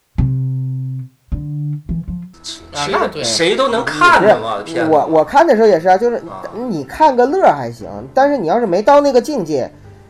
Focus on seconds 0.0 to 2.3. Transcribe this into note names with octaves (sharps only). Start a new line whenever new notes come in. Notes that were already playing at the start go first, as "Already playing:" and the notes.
C3
D3
E3
F3